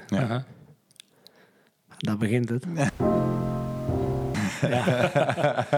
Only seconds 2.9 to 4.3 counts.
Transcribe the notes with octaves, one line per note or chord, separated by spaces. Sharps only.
C3 F3 A3 C4 D#4
C2 A#2 G3 C4